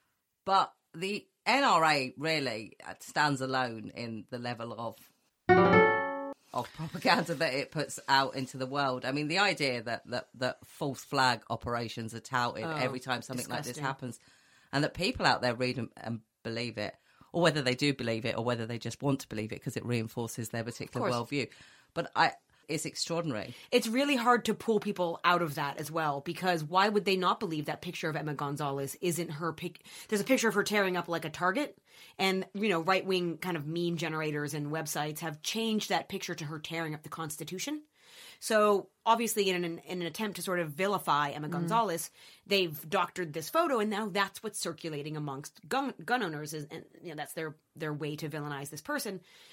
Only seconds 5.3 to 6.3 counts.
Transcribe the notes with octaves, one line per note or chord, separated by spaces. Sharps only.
F#4
G3
C#4
A4